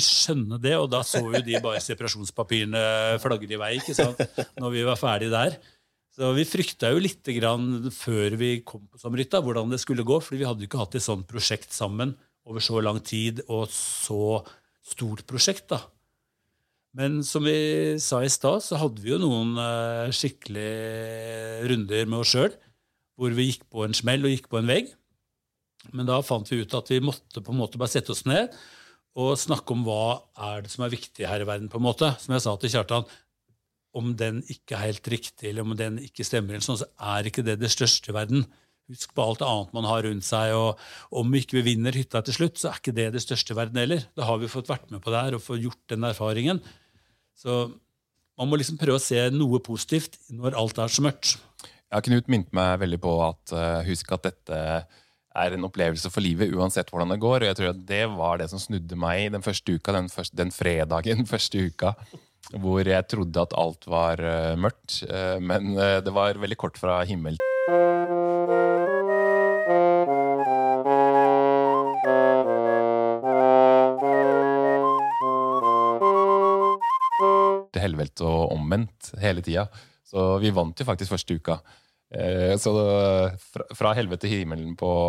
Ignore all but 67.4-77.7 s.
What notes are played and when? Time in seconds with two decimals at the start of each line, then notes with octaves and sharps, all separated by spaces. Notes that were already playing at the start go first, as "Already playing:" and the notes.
Already playing: C5
67.68 F3
68.07 F3
68.47 F3 A#4
68.77 C5
68.86 G3 C#5
69.07 D#5
69.66 F3
70.06 C#3 F5
70.38 G#5
70.45 C3 G5
70.85 C#3 G#5
71.13 G#5
71.25 G5
71.65 A#5
71.74 C6
71.85 A#5
71.94 G5
72.04 C3 C#5
72.44 A#2 C5
72.64 C#5
73.23 C3 G5
73.32 F5
73.40 G5
73.98 G5
74.03 C#3 F5
74.13 D#5
74.23 C5
74.32 A#4
74.42 C#5
74.62 D#5
74.82 C6
74.99 G#5
75.11 A#5
75.21 C3 C6
75.52 C#6
75.61 A#2 C6
76.01 G3 C6
76.14 C#6
76.28 C6
76.41 C#6
76.60 C6
76.81 A#5
76.90 C6
77.00 C6
77.11 A#5
77.20 G3 C6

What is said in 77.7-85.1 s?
til helvete og omvendt hele tida. Så vi vant jo faktisk første uka. Eh, så fra, fra helvete til himmelen på